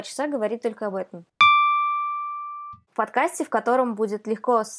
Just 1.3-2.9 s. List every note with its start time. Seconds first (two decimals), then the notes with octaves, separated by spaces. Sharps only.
1.41 D6